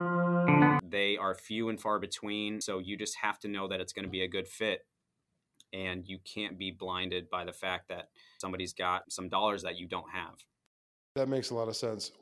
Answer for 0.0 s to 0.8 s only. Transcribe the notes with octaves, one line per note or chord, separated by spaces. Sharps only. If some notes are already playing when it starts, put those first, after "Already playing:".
Already playing: F3
D3
B3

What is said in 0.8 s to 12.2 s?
They are few and far between. So you just have to know that it's going to be a good fit. And you can't be blinded by the fact that somebody's got some dollars that you don't have. That makes a lot of sense.